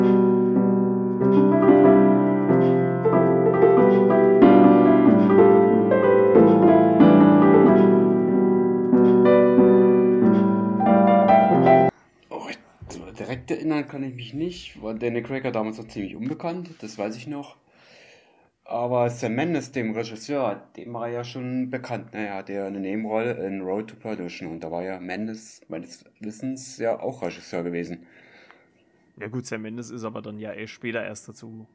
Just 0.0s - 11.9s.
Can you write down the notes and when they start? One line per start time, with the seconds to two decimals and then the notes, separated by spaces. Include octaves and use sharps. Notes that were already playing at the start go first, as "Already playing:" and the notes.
Already playing: B2 G3
0.56 B2 G3
1.20 C3 G3
1.37 D4
1.52 E4
1.62 G4
1.68 D4 F4
1.84 C3 G3 E4
2.49 C3 F3
3.05 A4
3.13 C3 F3 E4 G4
3.46 A4
3.54 G4
3.62 F4 A4
3.77 B2 G3 G4 B4
4.10 E4 G4
4.42 B2 G3 D4 F4
4.64 D4
4.85 E4
5.06 A2 G3 D4
5.30 G4
5.38 F4 A4
5.71 A2 G3
5.91 C5
6.03 G4 B4
6.35 A2 E3 G3 F4 A4
6.62 F4
6.68 E4
6.99 A2 E3 G3 D4
7.21 D4
7.42 G4
7.54 A4
7.64 B2 G3 E4 G4
8.28 G3
8.33 B2
8.92 B2 G3
9.25 B4 D5
9.58 B2 G3
10.22 A2 G3
10.80 G5
10.86 A2 G3 D5 F5
11.07 D5 F5
11.22 F5
11.28 E5 G5
11.51 C3 F3
11.66 E5 G5